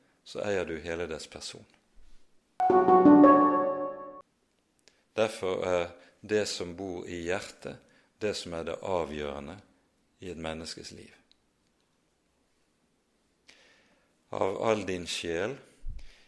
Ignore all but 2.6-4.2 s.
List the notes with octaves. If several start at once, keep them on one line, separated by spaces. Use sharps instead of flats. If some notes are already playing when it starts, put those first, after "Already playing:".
Already playing: F#5
F#4
F#4
D4
C#5